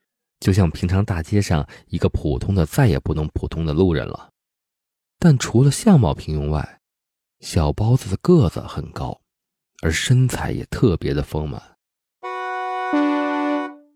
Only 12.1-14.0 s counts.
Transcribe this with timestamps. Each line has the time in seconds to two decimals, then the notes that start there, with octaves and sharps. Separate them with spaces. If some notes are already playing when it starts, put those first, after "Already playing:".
12.24 F#4 B4 F#5
12.93 D4